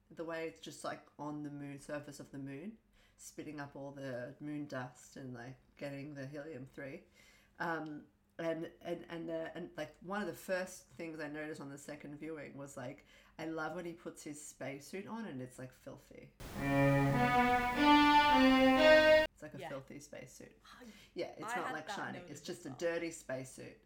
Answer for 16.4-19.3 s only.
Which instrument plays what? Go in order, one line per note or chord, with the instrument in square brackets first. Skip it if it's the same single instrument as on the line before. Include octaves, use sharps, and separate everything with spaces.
[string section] C#3
B3
D4
C4
D#4